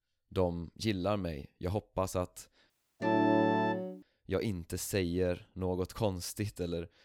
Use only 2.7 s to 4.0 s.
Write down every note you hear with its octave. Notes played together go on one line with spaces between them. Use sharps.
A2 F#3 D4 E4 A5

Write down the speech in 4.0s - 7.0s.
jag inte säger något konstigt eller